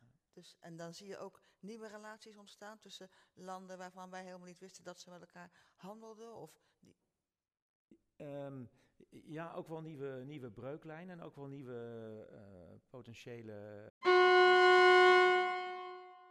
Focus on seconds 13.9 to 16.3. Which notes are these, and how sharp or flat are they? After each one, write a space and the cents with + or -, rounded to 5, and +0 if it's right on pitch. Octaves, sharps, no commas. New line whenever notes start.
F#4 -25 C6 +0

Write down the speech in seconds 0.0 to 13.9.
Dus, en dan zie je ook nieuwe relaties ontstaan tussen landen waarvan wij helemaal niet wisten dat ze met elkaar handelden. Of die, Ehm, ja, ook wel nieuwe, nieuwe breuklijnen en ook wel nieuwe eh, potentiële